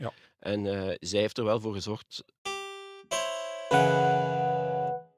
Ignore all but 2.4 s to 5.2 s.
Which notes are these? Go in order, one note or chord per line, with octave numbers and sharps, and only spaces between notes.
G4
E4 C5 C#5
F#2 C#3 E3 B4 F#5